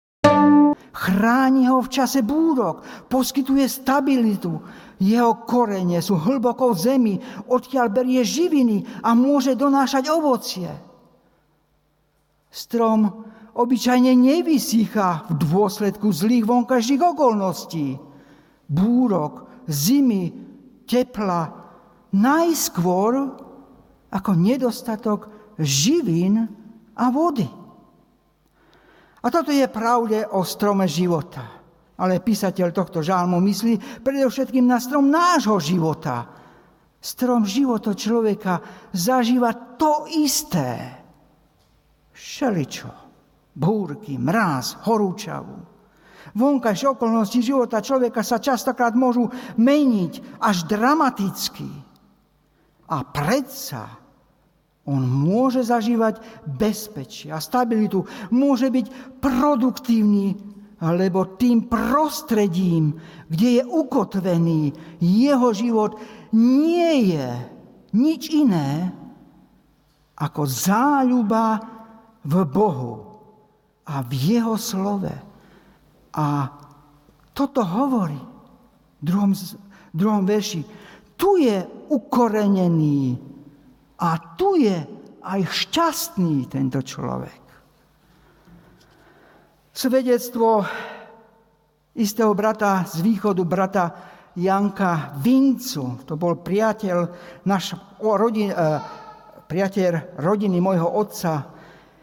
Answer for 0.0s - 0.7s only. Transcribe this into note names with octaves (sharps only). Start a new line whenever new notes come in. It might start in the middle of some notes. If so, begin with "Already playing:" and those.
D4